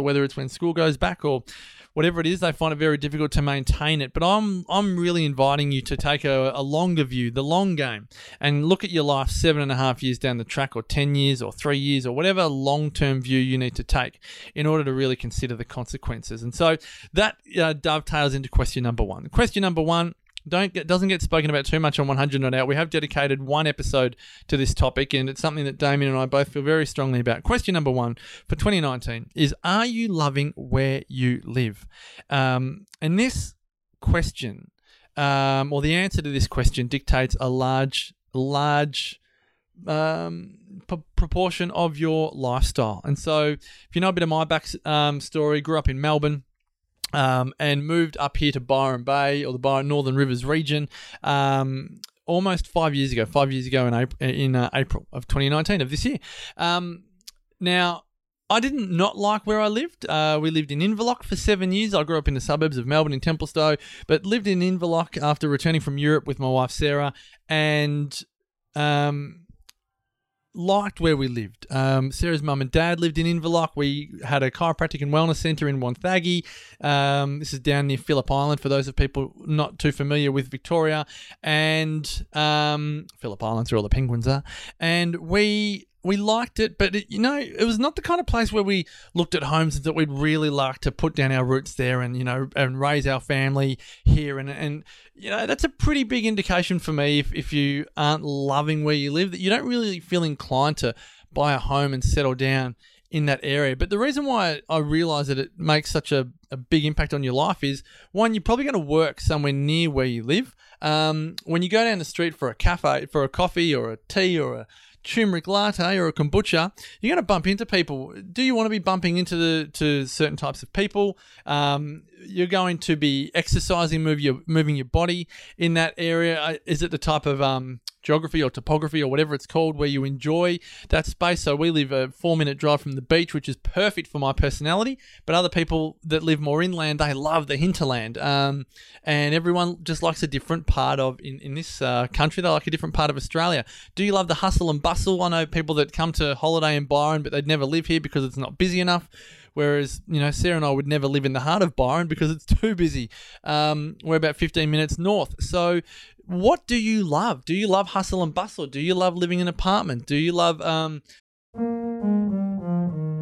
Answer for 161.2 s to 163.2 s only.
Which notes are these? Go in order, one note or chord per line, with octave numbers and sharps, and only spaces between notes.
A#3
G#3
G3
F3
D#3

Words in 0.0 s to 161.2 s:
whether it's when school goes back, or whatever it is, they find it very difficult to maintain it. But I'm I'm really inviting you to take a, a longer view, the long game, and look at your life seven and a half years down the track, or ten years, or three years, or whatever long term view you need to take in order to really consider the consequences. And so that uh, dovetails into question number one. Question number one don't get, doesn't get spoken about too much on 100 Not Out. We have dedicated one episode to this topic, and it's something that Damien and I both feel very strongly about. Question number one for 2019 is: Are you loving where you live? Um, and this question, um, or the answer to this question, dictates a large, large um, p- proportion of your lifestyle. And so, if you know a bit of my back um, story, grew up in Melbourne um, and moved up here to Byron Bay or the Byron Northern Rivers region. Um, almost five years ago, five years ago in April, in uh, April of 2019 of this year. Um, now, I didn't not like where I lived. Uh, we lived in Inverloch for seven years. I grew up in the suburbs of Melbourne in Templestowe, but lived in Inverloch after returning from Europe with my wife Sarah, and um, liked where we lived. Um, Sarah's mum and dad lived in Inverloch. We had a chiropractic and wellness centre in Wonthaggi. Um, this is down near Phillip Island for those of people not too familiar with Victoria. And um, Phillip Island's where all the penguins are. And we we liked it, but it, you know, it was not the kind of place where we looked at homes and thought we'd really like to put down our roots there and you know and raise our family here. And and you know, that's a pretty big indication for me if if you aren't loving where you live that you don't really feel inclined to buy a home and settle down in that area. But the reason why I realize that it makes such a, a big impact on your life is one, you're probably going to work somewhere near where you live. Um, when you go down the street for a cafe, for a coffee or a tea or a turmeric latte or a kombucha, you're going to bump into people. Do you want to be bumping into the to certain types of people? Um, you're going to be exercising, move your moving your body in that area. Uh, Is it the type of um, geography or topography or whatever it's called where you enjoy that space. So we live a four minute drive from the beach, which is perfect for my personality. But other people that live more inland, they love the hinterland. Um, and everyone just likes a different part of, in, in this uh, country, they like a different part of Australia. Do you love the hustle and bustle? I know people that come to holiday in Byron, but they'd never live here because it's not busy enough. Whereas, you know, Sarah and I would never live in the heart of Byron because it's too busy. Um, we're about 15 minutes north. So, what do you love? Do you love hustle and bustle? Do you love living in an apartment? Do you love um,